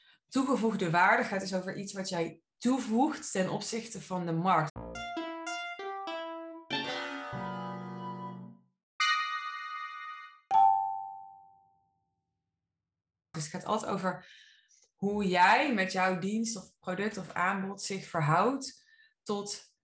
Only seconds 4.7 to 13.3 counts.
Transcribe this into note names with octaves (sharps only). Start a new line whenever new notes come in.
A#1
F5
E4
F5
G4
E4
C#4 G5 A5 A#5
A#2 B3
C3 F#3 A#3 B5
D6 D#6 F#6 A#6 C7
G5 A5